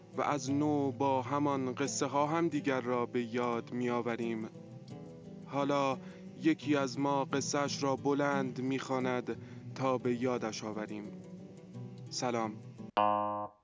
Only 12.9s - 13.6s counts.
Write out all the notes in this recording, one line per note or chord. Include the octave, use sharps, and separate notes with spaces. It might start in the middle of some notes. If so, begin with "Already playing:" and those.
G#2